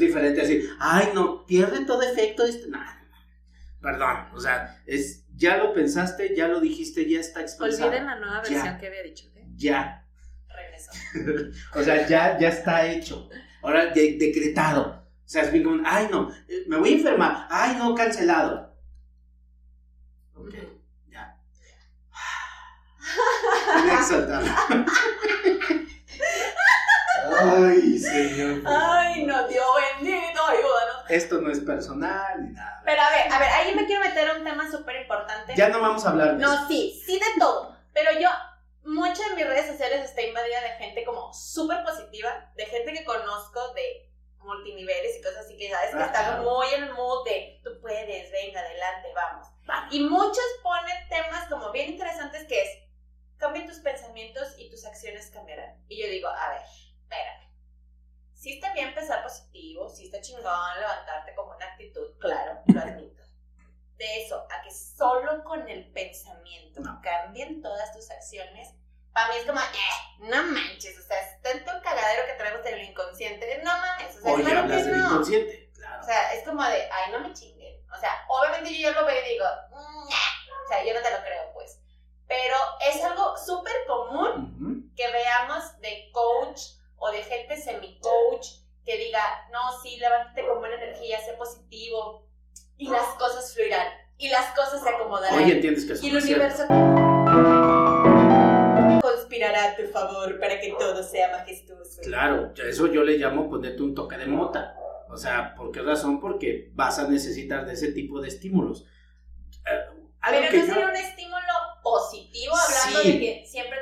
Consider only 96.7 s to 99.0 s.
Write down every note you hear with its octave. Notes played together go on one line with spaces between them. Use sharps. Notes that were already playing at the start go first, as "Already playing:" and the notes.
Already playing: C#3 F#3 C#4 E4 G5
B5
E6
E3 B3 E4 D6
E6
C#6
D6
C#6
B2 F#3 A#3 E4 B5
G5
F#5
B2 A#3 E4 E5